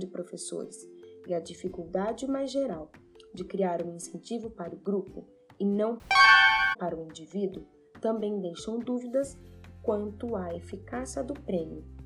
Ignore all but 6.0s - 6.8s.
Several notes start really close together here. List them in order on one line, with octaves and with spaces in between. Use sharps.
G5 C#6 G6 A5 F#6